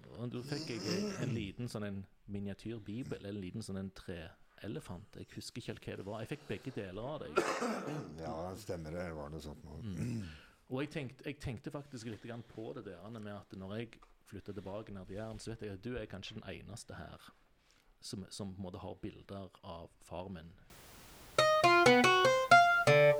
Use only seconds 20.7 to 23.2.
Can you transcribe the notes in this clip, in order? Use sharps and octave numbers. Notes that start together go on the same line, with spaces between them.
D#5
F4
B3
F#4
C5
F5
D3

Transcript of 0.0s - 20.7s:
Og da fikk jeg en liten sånn en miniatyrbibel, eller en liten sånn en treelefant. Jeg husker ikke helt hva det var. Jeg fikk begge deler av det. ja stemmer det. Var det sånt noe. Mm. Og jeg tenkte, jeg tenkte faktisk litt på det der med at når jeg flytter tilbake ned til Jæren, så vet jeg at du er kanskje den eneste her som, som på en måte har bilder av far min